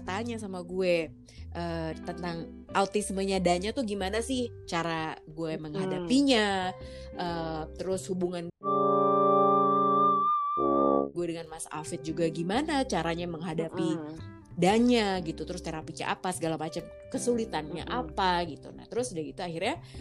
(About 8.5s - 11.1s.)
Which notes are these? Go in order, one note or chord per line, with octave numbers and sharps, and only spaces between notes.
C#3 G3 D6
C#2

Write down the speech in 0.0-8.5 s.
tanya sama gue uh, tentang autismenya Danya tuh gimana sih cara gue menghadapinya. Uh, terus hubungan